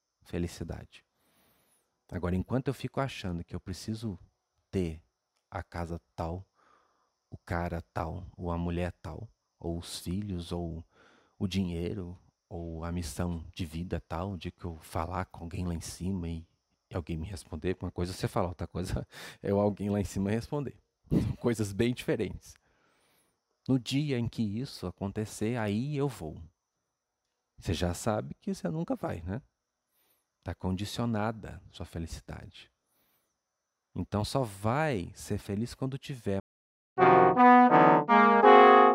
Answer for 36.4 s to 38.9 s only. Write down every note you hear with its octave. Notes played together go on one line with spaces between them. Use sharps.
F#2 C3 D#3 F3 F#4
B3
D3 E3 F#3 B3 C#4 D#4
G#3 A#3
A#3 C4 F#4 G#4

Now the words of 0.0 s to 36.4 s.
felicidade. Agora, enquanto eu fico achando que eu preciso ter a casa tal, o cara tal, ou a mulher tal, ou os filhos, ou o dinheiro, ou a missão de vida tal, de que eu falar com alguém lá em cima e, alguém me responder, uma coisa é você falar, outra coisa é alguém lá em cima responder. São coisas bem diferentes. No dia em que isso acontecer, aí eu vou. Você já sabe que você nunca vai, né? Está condicionada sua felicidade. Então só vai ser feliz quando tiver.